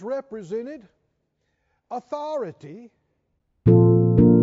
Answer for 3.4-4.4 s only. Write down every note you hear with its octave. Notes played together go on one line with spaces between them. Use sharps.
A#2 F3 C4 F4 A4
F3 A#3 D4 F4 A#4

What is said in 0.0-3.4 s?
represented authority